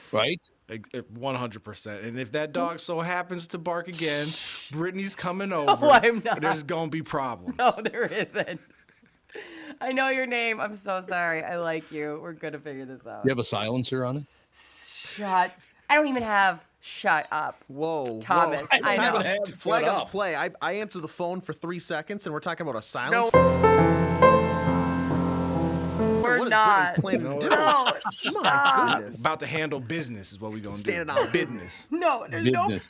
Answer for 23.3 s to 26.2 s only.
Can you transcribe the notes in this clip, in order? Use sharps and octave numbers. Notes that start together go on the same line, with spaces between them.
F1 C5
A4
E3
A3 C5
F2
F1
E3
A3